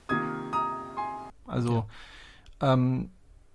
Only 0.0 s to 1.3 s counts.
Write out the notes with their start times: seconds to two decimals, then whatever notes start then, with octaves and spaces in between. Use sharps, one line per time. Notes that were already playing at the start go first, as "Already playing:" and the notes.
0.09 C3 D#3 A#3 F4 D#6 G#6
0.53 A#5 D#6
0.97 G#5 C6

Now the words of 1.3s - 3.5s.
Also ja. ähm,